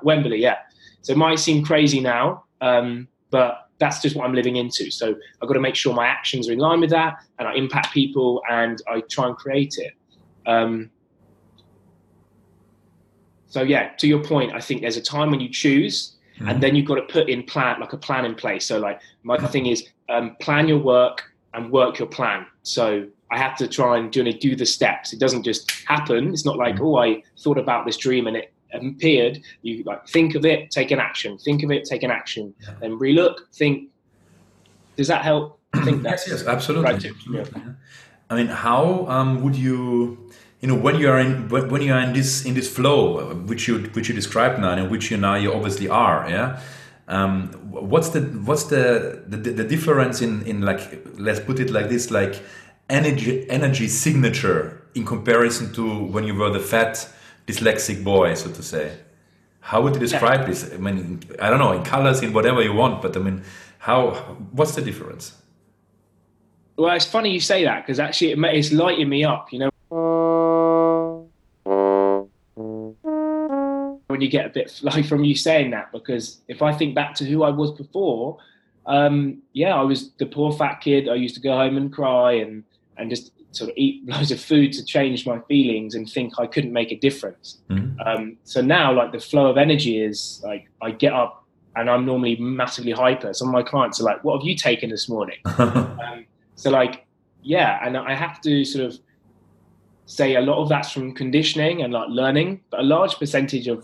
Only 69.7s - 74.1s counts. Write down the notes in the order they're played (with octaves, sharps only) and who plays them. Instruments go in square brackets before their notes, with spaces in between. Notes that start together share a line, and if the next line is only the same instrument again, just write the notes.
[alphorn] E3
G2
[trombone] A2
D#4
C#4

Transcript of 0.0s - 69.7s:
Wembley, yeah. So it might seem crazy now, um, but that's just what I'm living into. So I've got to make sure my actions are in line with that, and I impact people, and I try and create it. Um, so yeah, to your point, I think there's a time when you choose, mm-hmm. and then you've got to put in plan like a plan in place. So like my thing is um, plan your work and work your plan. So I have to try and do, do the steps. It doesn't just happen. It's not like mm-hmm. oh I thought about this dream and it appeared. You like think of it, take an action. Think of it, take an action. Yeah. Then relook, think. Does that help? I think that's yes, yes, absolutely. Right absolutely. Yeah. I mean, how um, would you? you know when you are in when you are in this in this flow which you which you described now and which you now you obviously are yeah um, what's the what's the, the the difference in in like let's put it like this like energy energy signature in comparison to when you were the fat dyslexic boy so to say how would you describe this i mean i don't know in colors in whatever you want but i mean how what's the difference well, it's funny you say that because actually it, it's lighting me up, you know,